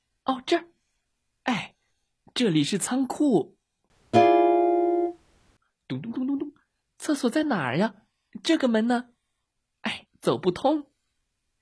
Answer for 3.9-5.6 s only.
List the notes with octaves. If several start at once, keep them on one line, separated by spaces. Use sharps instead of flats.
E4 F4 G#4 D5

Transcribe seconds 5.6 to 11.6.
咚咚咚咚咚，厕所在哪儿呀？这个门呢？哎，走不通。